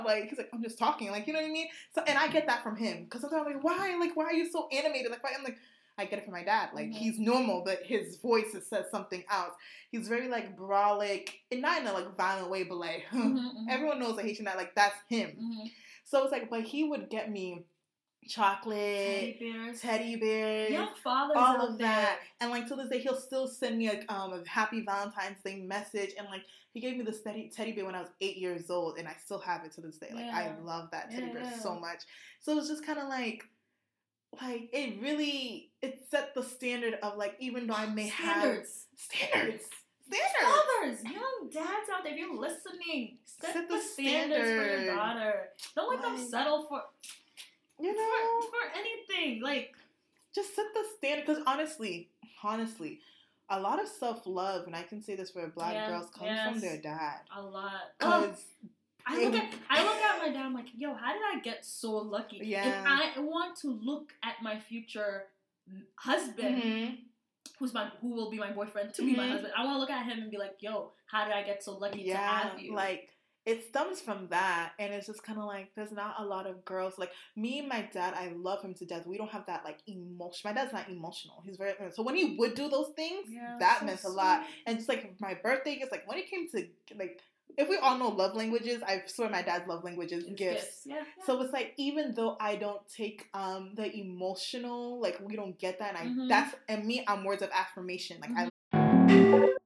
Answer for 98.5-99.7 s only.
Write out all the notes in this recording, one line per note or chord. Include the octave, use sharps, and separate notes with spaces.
A2 D#3 F#4
F#3 C4
G4
B4 C#5 A5
C5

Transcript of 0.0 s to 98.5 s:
Like he's like, I'm just talking, like you know what I mean. So and I get that from him because sometimes I'm like, why, like, why are you so animated? Like, why? I'm like, I get it from my dad. Like Mhm. he's normal, but his voice says something else. He's very like brolic, and not in a like violent way, but like Mhm, mhm. everyone knows a Haitian dad, like that's him. Mhm. So it's like, but he would get me chocolate, teddy bears teddy bears young fathers all of there. that. And like to this day, he'll still send me a, um, a happy Valentine's Day message. And like he gave me this teddy, teddy bear when I was eight years old, and I still have it to this day. Like I love that teddy Yeah, bear so much. So it's just kind of like, like it really it set the standard of like even though I may standards have standards, standards. Fathers, young dads out there, if you're listening, set, Set the, the standards for your daughter. Don't let them settle for You know, for, for anything. Like just set the standard. Because honestly, honestly. A lot of self love, and I can say this for black Yeah, girls, comes yes. from their dad. a lot. Oh, Because I look at I look at my dad. I'm like, yo, how did I get so lucky? Yeah. And I want to look at my future husband, Mhm. who's my who will be my boyfriend to be my Mhm. husband. I want to look at him and be like, yo, how did I get so lucky to have you? like it stems from that, and it's just kind of like there's not a lot of girls like me and my dad. I love him to death. We don't have that like emotion. My dad's not emotional. He's very so when he would do those things, Yeah, that so meant a lot. And it's like my birthday gifts. Like when it came to like if we all know love languages, I swear my dad's love languages It's gifts. Yeah. yeah. So it's like even though I don't take um the emotional, like we don't get that, and I Mhm. that's and me, I'm words of affirmation. Like I Mhm.